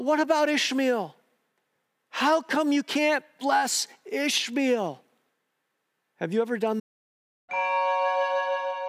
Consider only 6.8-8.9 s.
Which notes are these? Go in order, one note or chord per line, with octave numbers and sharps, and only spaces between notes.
C#5 F#5 A#5 D7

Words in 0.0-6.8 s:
what about Ishmael? How come you can't bless Ishmael? Have you ever done